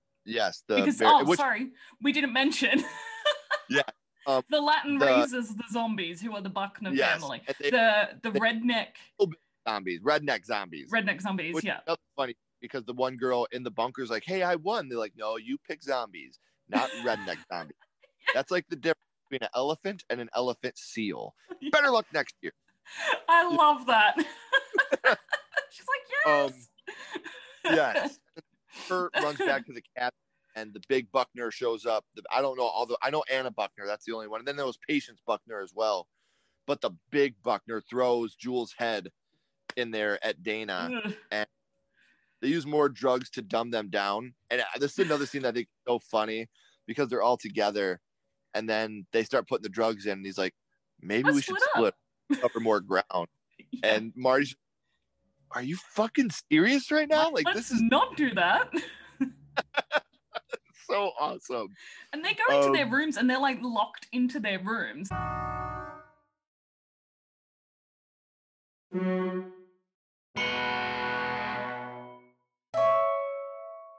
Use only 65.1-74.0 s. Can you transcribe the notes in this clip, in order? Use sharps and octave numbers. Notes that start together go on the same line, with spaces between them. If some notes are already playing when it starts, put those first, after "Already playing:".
B1 G#2 E3 D4 D#4 F#4
F#3
B2 G#3 F#4 B4 B5 C#7 G7
C#5 E5